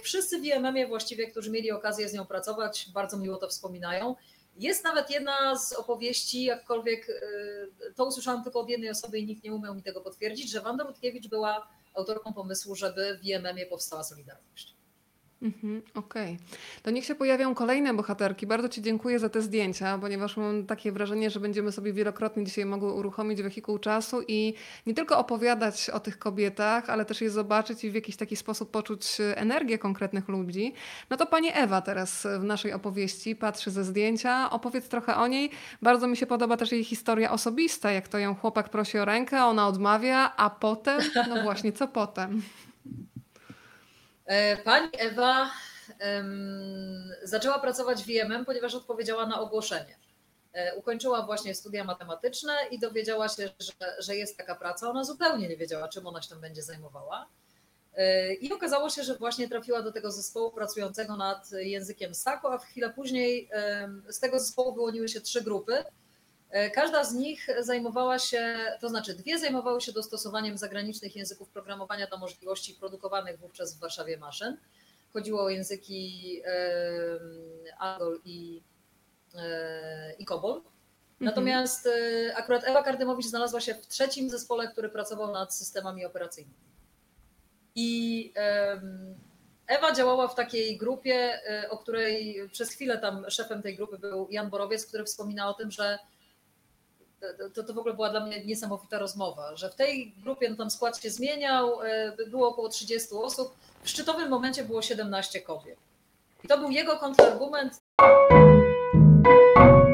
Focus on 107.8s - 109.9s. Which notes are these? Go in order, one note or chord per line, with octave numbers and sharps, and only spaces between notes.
C#5 C#6
D#2 D#3 G#3 B4 B5
D#2 D#3 G#3
B4 B5
F#1 E2 B2 C#5 C#6